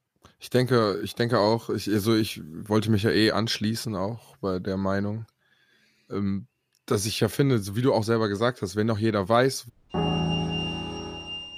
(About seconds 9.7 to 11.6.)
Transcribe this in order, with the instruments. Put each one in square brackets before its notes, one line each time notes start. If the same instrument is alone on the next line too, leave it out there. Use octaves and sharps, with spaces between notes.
[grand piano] A1 E2 G2 [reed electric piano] F#4 G#4 [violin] F7